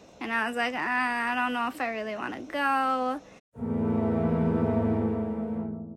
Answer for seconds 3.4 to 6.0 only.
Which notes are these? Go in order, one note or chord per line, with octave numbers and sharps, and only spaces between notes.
E2 G#2 E3 A3 A#3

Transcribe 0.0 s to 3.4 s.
And I was like, uh, I don't know if I really want to go.